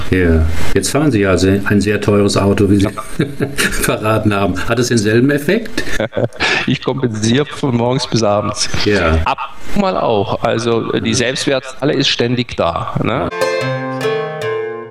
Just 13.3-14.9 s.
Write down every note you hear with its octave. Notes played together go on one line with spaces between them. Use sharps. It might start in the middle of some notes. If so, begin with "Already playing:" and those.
Already playing: F3 A3
C5
C3
D#3 A3
A#2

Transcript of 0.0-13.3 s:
Ja, jetzt fahren Sie also ein sehr teures Auto, wie Sie verraten haben. Hat es denselben Effekt? ich kompensiere von morgens bis abends. Ja. Ab mal auch. Also die Selbstwerthalle ist ständig da. Ne?